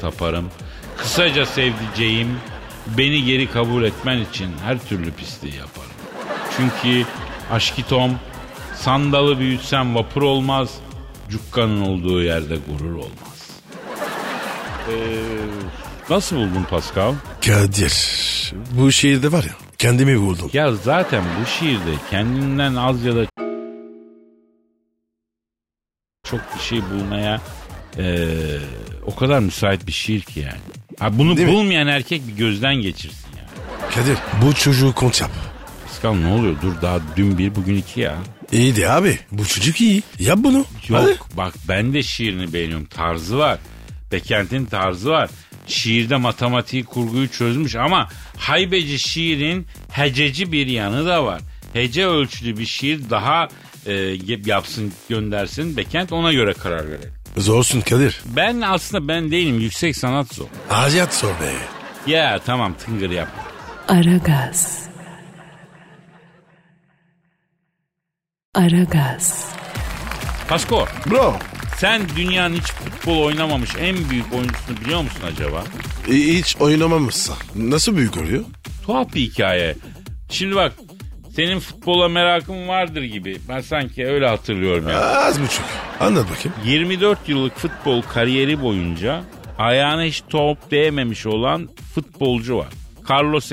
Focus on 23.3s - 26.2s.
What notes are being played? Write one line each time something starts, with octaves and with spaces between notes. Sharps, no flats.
A#3 E4 F4 G#4 D#5 E5